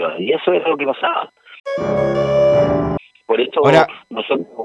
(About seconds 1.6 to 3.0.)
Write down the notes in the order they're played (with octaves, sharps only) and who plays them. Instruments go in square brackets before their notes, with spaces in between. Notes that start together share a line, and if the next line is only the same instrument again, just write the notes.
[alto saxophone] C#5
[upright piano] C#2 C#3 F3 [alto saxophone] D5
[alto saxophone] C#5
D5
[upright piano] E1 D2 D3 G3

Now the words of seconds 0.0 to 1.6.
y eso es lo que pasaba.